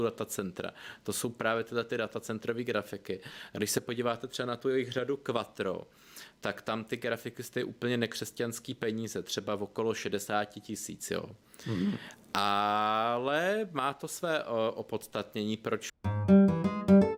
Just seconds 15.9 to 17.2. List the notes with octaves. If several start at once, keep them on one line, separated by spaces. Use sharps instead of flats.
G#2
G3
E3
G#3
G3
A4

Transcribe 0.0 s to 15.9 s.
datacentra. To jsou právě tyhle ty datacentrové grafiky. A když se podíváte třeba na tu jejich řadu Quattro, tak tam ty grafiky stojí úplně nekřesťanský peníze, třeba v okolo 60 tisíc, jo. Mm. Ale má to své opodstatnění, proč